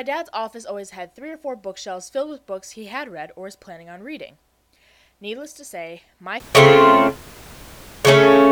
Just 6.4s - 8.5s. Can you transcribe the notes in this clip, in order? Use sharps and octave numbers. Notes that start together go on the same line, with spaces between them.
C#3 A3 C4 F4
C#3 A3 C#4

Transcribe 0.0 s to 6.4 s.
dad's office always had three or four bookshelves filled with books he had read or was planning on reading. Needless to say, my